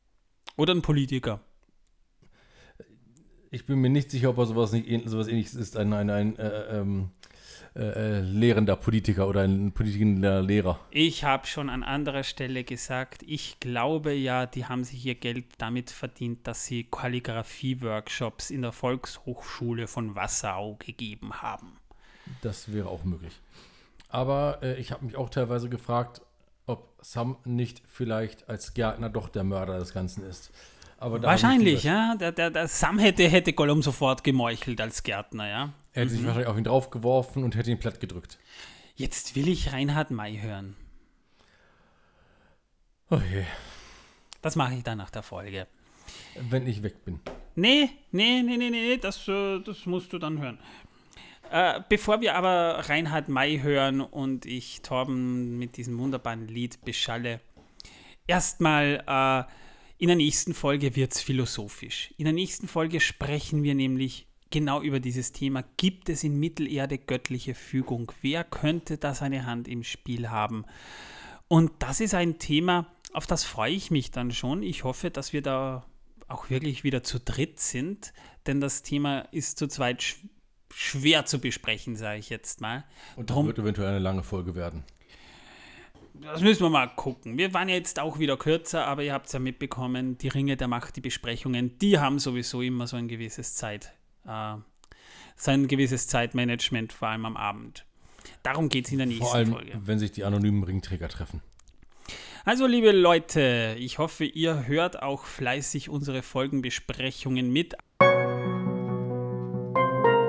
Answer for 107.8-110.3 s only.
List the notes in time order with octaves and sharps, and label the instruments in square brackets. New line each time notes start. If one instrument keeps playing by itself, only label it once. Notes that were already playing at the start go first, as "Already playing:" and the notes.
[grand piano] B2 [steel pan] C#5 C#6
[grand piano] B3
F#3
B2
B2
B3
F#3
B2
[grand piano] C3 [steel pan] C5 C6
[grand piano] G#3
[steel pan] A#4 A#5